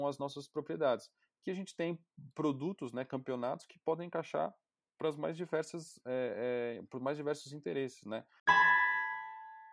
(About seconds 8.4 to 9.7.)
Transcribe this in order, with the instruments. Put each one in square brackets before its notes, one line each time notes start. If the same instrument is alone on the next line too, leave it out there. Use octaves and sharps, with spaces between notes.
[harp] A5 B5 G#6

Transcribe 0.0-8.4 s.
as nossas propriedades. Que a gente tem produtos, né, campeonatos que podem encaixar para as mais diversas, é, é, para os mais diversos interesses, né?